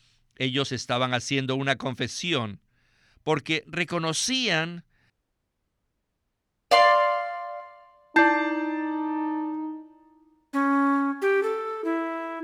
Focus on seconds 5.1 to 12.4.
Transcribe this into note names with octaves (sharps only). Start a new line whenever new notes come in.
D5 F5 C6
D#4 E4 D5 A5 G6 C7
C#4
G4
A4
E4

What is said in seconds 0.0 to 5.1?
ellos estaban haciendo una confesión, porque reconocían